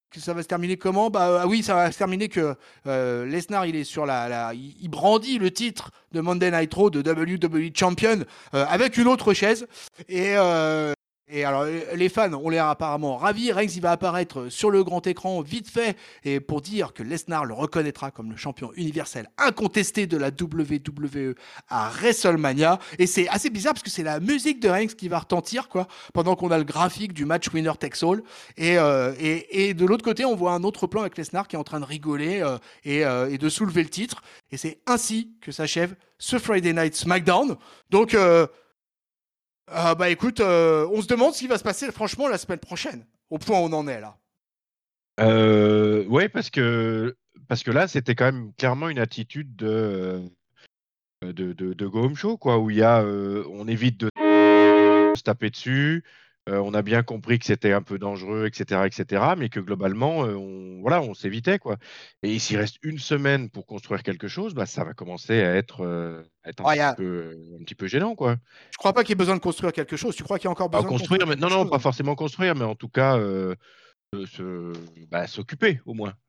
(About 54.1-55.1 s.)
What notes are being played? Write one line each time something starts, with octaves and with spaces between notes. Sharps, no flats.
D#4 G#4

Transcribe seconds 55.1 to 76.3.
se taper dessus, euh, on a bien compris que c'était un peu dangereux, etc., etc., mais que globalement, euh, on, voilà, on s'évitait quoi. Et s'il reste une semaine pour construire quelque chose, bah, ça va commencer à être, euh, être un, Ah, petit a- peu, un petit peu gênant, quoi. Je crois pas qu'il y ait besoin de construire quelque chose. Tu crois qu'il y a encore besoin construire, de mais, non, non, chose? pas forcément construire, mais en tout cas, bah, s'occuper au moins.